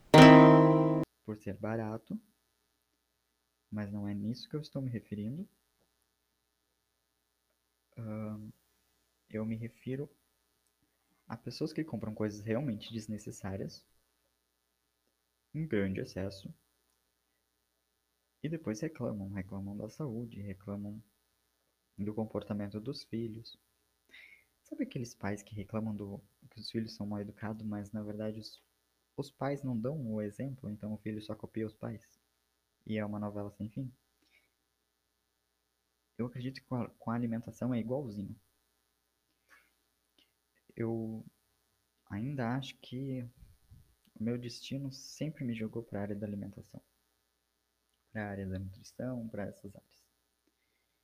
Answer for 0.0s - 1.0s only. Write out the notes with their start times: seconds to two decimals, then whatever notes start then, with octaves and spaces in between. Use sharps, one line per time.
0.14 D#3
0.18 C4
0.22 E4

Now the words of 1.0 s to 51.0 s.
por ser barato mas não é nisso que eu estou me referindo. Eu me refiro a pessoas que compram coisas realmente desnecessárias, em grande excesso, e depois reclamam, reclamam da saúde, reclamam do comportamento dos filhos. Sabe aqueles pais que reclamam do que os filhos são mal educados, mas na verdade os, os pais não dão o exemplo, então o filho só copia os pais? e é uma novela sem fim. Eu acredito que com a, com a alimentação é igualzinho. Eu ainda acho que o meu destino sempre me jogou para a área da alimentação, para a área da nutrição, para essas áreas.